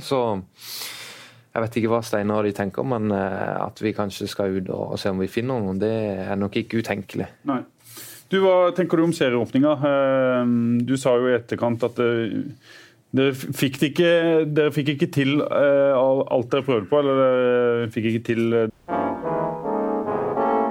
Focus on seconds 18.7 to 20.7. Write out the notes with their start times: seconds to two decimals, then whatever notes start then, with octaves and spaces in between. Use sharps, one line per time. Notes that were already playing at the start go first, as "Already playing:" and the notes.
18.89 G2 F3 A#3 C#4 D4 E4
19.23 D#2 D#3 E3 G#3 B4
19.63 G#3 A#3 C#4 D#4 A4
20.05 A1 F2 G#2 C3 G#3 B3
20.36 A3 A#3 C#4 E4 G4 A4